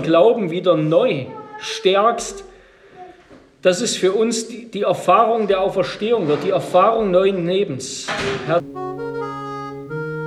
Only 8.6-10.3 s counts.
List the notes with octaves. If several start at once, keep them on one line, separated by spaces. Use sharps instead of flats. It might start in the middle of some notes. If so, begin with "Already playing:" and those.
Already playing: C#3
F#4
A#4
A#4
G#4
D#3 A#4